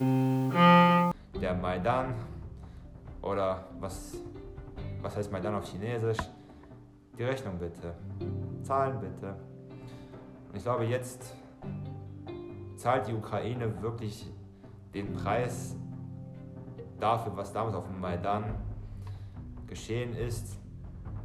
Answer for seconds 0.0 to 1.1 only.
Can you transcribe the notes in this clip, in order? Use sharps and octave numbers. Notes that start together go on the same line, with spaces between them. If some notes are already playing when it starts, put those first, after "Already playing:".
Already playing: C3
F3